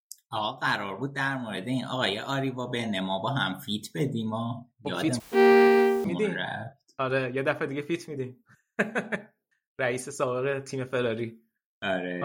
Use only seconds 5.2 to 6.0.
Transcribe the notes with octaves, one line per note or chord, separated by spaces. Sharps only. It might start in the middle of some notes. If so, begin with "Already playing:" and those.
A#3 G4